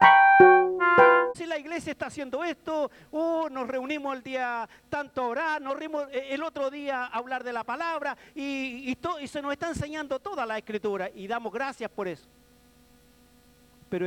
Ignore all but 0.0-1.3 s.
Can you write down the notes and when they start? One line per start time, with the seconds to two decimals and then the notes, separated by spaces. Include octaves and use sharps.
0.02 G5 A#5 B5 C#6
0.40 F#4
0.80 F4
0.98 B4 G5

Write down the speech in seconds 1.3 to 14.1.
si la iglesia está haciendo esto, oh, nos reunimos el día tanto a orar, nos reunimos eh, el otro día a hablar de la palabra y, y se nos está enseñando toda la escritura y damos gracias por eso. Pero